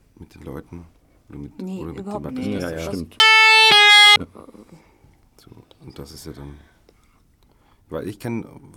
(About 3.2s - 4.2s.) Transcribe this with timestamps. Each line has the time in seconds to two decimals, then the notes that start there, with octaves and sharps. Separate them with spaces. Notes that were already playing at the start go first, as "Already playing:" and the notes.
Already playing: A4
3.72 G#4